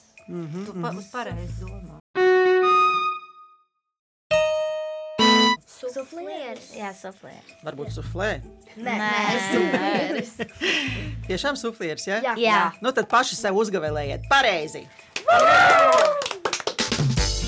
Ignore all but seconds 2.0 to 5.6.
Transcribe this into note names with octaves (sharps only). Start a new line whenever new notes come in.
F#4
D#6
D#5 A#5 E7
A3 B3 B5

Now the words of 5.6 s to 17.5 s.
Suflieris. Jā, suflieris. Varbūt suflē. Nē, suflieris. Tiešām suflieris, ja? Jā. Jā. Nu tad paši sev uzgavēlējiet. Pareizi!